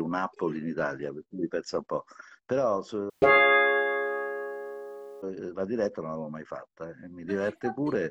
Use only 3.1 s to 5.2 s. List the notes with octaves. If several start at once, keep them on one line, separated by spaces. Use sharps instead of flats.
G#4 C#5 F5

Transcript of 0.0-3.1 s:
un Apple in Italia, per cui pensa un po'. Però